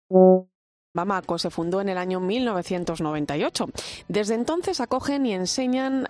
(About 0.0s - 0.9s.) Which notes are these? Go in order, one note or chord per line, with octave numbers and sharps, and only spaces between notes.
F#3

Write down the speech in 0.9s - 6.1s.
Bamako se fundó en el año 1998. Desde entonces acogen y enseñan